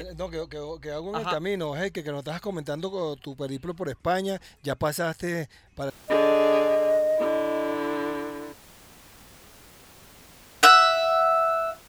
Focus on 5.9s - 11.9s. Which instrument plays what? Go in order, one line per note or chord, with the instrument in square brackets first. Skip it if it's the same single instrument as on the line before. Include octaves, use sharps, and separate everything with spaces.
[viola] D3 G#4 [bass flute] D#5
[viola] D3 E4
[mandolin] E5 F#5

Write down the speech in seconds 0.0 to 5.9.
Eh, no, que, que, que hago en el Ajá. camino, hey, que, que nos estabas comentando con tu periplo por España, ya pasaste para